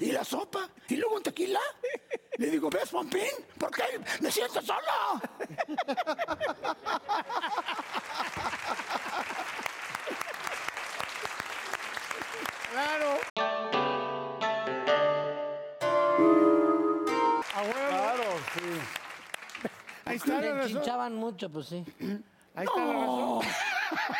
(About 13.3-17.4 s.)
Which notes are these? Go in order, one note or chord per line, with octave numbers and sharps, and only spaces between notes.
A3 D5 G5
C#3 A3 B3 G4
A3 E5 A5
C3
D3 D4 D#5
E3 D4 F4
D#4 E4 G#4
C4 A#4